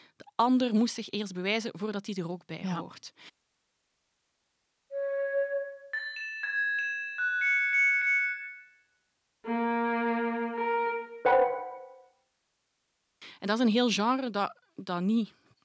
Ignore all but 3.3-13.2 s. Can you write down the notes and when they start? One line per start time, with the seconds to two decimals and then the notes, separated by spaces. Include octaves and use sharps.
4.92 C#5
5.93 A6
6.16 E7
6.43 G#6
6.79 E7
7.18 F#6
7.41 C#7
7.73 C#7
8.02 C#7
9.46 A#3
10.55 A#4
11.25 B4 C5 F#5 G5 B5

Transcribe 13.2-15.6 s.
En dat is een heel genre dat, dat niet